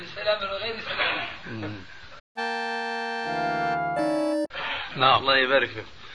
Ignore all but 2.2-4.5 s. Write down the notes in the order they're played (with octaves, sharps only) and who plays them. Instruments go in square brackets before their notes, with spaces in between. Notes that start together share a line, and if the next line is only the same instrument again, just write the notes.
[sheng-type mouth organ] A#3 G5 A5
[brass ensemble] D2 E3 F5
[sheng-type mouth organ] C#4 E4 A5 [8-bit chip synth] D#4 D5